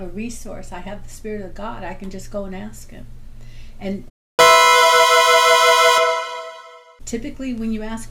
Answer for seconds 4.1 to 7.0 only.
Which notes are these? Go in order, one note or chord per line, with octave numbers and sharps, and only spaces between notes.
B4 E5 C6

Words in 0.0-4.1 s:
a resource. I have the spirit of god. I can just go and ask him. And